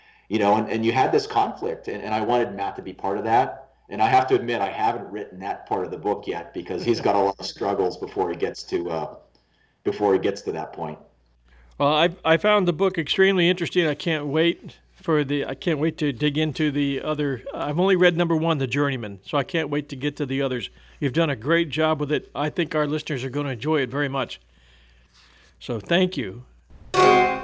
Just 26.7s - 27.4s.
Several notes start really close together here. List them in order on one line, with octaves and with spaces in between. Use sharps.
F#4 F3 G#3 C4